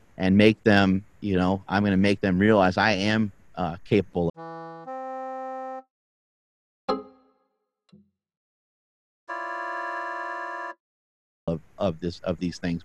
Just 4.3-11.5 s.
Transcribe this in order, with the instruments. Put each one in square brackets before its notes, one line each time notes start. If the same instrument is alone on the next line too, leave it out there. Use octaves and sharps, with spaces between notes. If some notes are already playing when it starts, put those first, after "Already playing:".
[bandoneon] E3
C4
[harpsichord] C4 G#4 C6
[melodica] E4 F4 C#5 D5